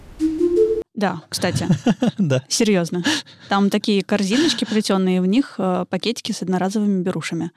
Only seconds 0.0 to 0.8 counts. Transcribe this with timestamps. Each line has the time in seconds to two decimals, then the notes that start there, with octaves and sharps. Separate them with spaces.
0.20 D#4
0.39 F4
0.56 A4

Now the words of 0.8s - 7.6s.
Да, кстати, Да. серьезно. Там такие корзиночки плетеные, в них э, пакетики с одноразовыми берушами.